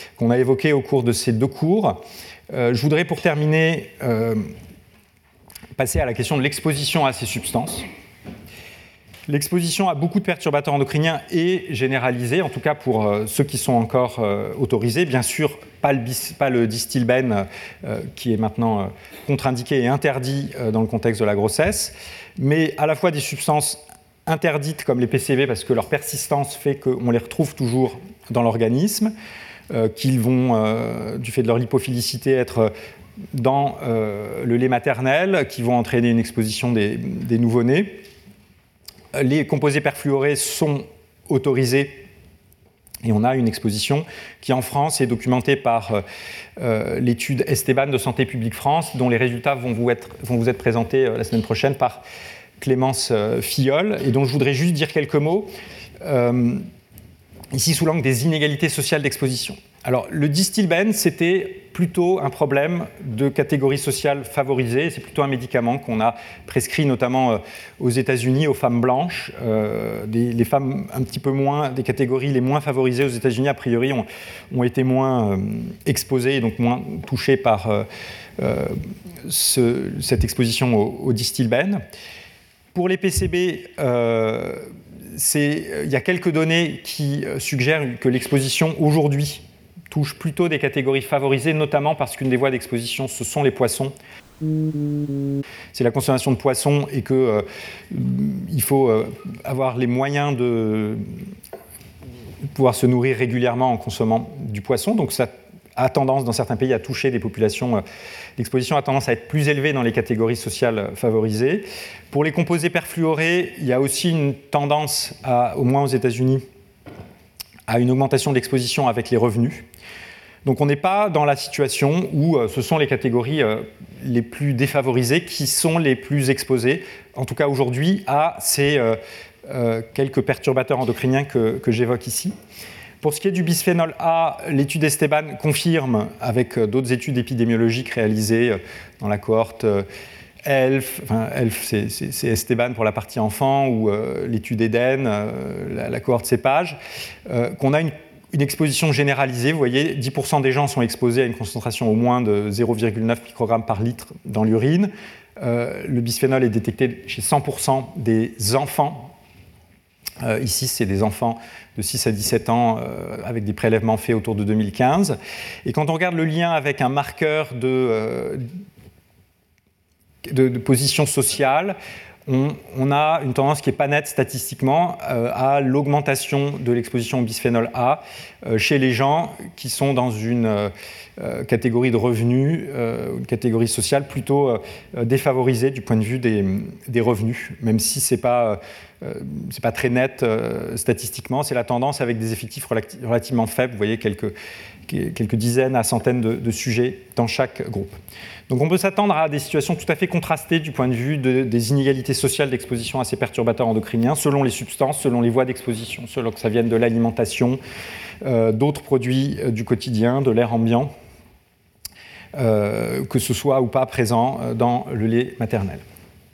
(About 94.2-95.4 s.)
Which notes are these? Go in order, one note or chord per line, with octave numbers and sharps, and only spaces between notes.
D#3
D3
C#3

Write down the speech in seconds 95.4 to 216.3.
C'est la consommation de poissons et qu'il euh, faut euh, avoir les moyens de pouvoir se nourrir régulièrement en consommant du poisson. Donc ça a tendance dans certains pays à toucher des populations. Euh, l'exposition a tendance à être plus élevée dans les catégories sociales favorisées. Pour les composés perfluorés, il y a aussi une tendance, au moins aux États-Unis, à une augmentation de l'exposition avec les revenus. Donc on n'est pas dans la situation où euh, ce sont les catégories euh, les plus défavorisées qui sont les plus exposées, en tout cas aujourd'hui, à ces euh, quelques perturbateurs endocriniens que, j'évoque ici. Pour ce qui est du bisphénol A, l'étude Esteban confirme, avec d'autres études épidémiologiques réalisées dans la cohorte ELF, c'est Esteban pour la partie enfant, ou l'étude Eden, la, la, cohorte cépage, qu'on a une une exposition généralisée. Vous voyez, 10% des gens sont exposés à une concentration au moins de 0,9 microgrammes par litre dans l'urine. Euh, le bisphénol est détecté chez 100% des enfants. Euh, ici, c'est des enfants de 6 à 17 ans euh, avec des prélèvements faits autour de 2015. Et quand on regarde le lien avec un marqueur de, de position sociale, on, a une tendance qui n'est pas nette statistiquement euh, à l'augmentation de l'exposition au bisphénol A euh, chez les gens qui sont dans une euh, catégorie de revenus, une catégorie sociale plutôt défavorisée du point de vue des, revenus, même si ce n'est pas, pas, très net statistiquement, c'est la tendance avec des effectifs relativement faibles, vous voyez quelques, quelques dizaines à centaines de sujets dans chaque groupe. Donc on peut s'attendre à des situations tout à fait contrastées du point de vue des inégalités sociales d'exposition à ces perturbateurs endocriniens, selon les substances, selon les voies d'exposition, selon que ça vienne de l'alimentation, euh, d'autres produits euh, du quotidien, de l'air ambiant, euh, que ce soit ou pas présent dans le lait maternel.